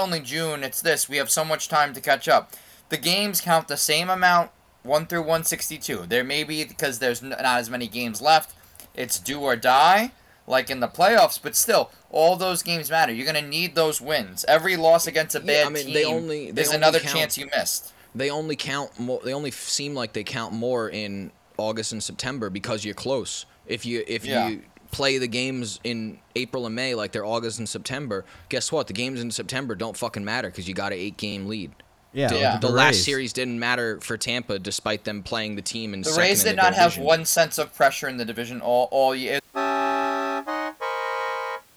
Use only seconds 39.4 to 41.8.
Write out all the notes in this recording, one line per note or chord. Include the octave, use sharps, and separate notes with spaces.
C#4 G4 E5 G#5 A5 D#6
D#4 C#5 D#5 F#5 G#5 C6
A#4 C5 D#5 G#5 B5 C#6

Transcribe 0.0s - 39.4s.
only June, it's this. We have so much time to catch up." The games count the same amount, one through one sixty two. There may be because there's not as many games left. It's do or die, like in the playoffs. But still, all those games matter. You're gonna need those wins. Every loss against a Yeah, bad I mean, team they only- they is only another count- chance you missed. They only count more they only f- seem like they count more in August and September because you're close. If you if Yeah. you play the games in April and May like they're August and September, guess what? The games in September don't fucking matter cuz you got an 8 game lead. Yeah, The, Yeah. the the last Rays. series didn't matter for Tampa despite them playing the team in The second Rays in did the not have one sense of pressure in the division all, all year.